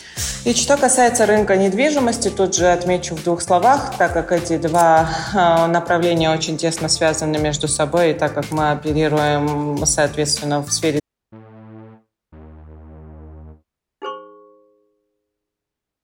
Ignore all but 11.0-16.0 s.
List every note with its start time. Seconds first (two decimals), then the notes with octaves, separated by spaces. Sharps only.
11.32 A2
12.32 D#2
14.02 D#4 G#4 C5 C#6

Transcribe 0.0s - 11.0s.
И что касается рынка недвижимости, тут же отмечу в двух словах, так как эти два э, направления очень тесно связаны между собой, и так как мы оперируем, соответственно, в сфере